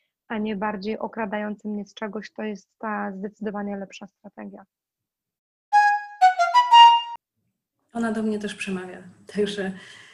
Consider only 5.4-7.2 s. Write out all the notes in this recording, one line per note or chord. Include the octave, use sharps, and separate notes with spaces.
G#5
F#5
F5
B5
A#5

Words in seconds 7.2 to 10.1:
Ona do mnie też przemawia. Także